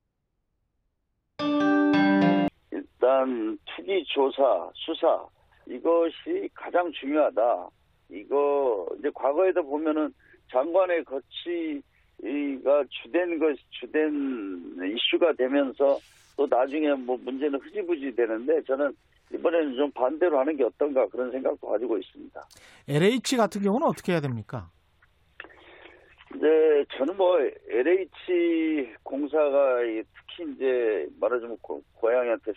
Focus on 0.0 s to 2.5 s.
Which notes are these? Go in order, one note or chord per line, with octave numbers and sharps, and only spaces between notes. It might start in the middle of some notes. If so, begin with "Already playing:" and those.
D4
G4
G3
F3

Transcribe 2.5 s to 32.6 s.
일단 투기 조사 수사 이것이 가장 중요하다. 이거 이제 과거에도 보면은 장관의 거치가 주된 것 주된 이슈가 되면서 또 나중에 뭐 문제는 흐지부지 되는데 저는 이번에는 좀 반대로 하는 게 어떤가 그런 생각도 가지고 있습니다. LH 같은 경우는 어떻게 해야 됩니까? 이제 저는 뭐 LH 공사가 특히 이제 말하자면 고, 고양이한테